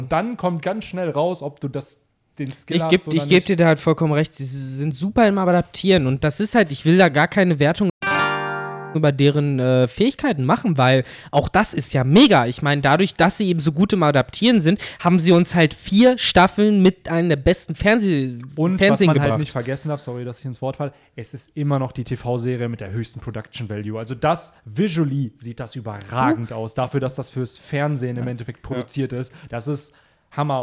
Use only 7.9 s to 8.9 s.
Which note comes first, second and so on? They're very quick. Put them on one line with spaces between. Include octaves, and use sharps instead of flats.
G4 G3 D3 F4 A#3